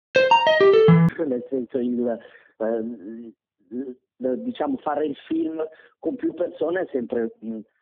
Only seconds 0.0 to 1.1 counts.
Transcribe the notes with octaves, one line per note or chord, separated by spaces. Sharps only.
C5
A#5
D#5
G4
A4
E3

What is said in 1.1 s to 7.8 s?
nel senso il, eh, diciamo fare il film con più persone è sempre un,